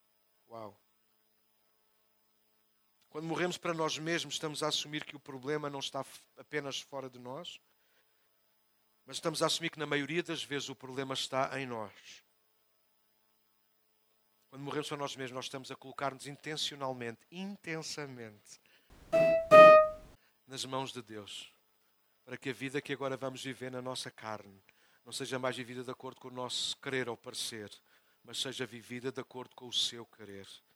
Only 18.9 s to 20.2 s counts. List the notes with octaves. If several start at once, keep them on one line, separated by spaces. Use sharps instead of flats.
E5
D#5